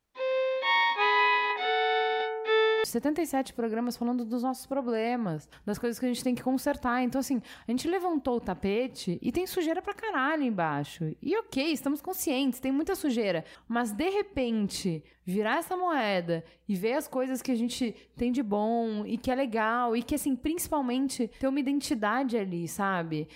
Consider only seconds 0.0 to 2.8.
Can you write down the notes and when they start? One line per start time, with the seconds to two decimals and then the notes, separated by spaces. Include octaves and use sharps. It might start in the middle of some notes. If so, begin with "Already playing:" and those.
0.16 C5
0.63 A#5 C#6
0.97 G#4 B5
1.58 A4 F#5
2.45 A4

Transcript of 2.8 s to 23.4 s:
77 programas falando dos nossos problemas, das coisas que a gente tem que consertar. Então, assim, a gente levantou o tapete e tem sujeira pra caralho embaixo. E ok, estamos conscientes, tem muita sujeira. Mas de repente, virar essa moeda e ver as coisas que a gente tem de bom e que é legal e que, assim, principalmente ter uma identidade ali, sabe?